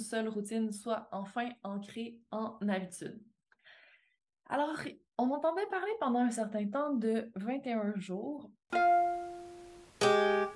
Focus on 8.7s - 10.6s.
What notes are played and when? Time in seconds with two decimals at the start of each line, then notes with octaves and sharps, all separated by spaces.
8.72 F4 F5
10.01 G#3 G4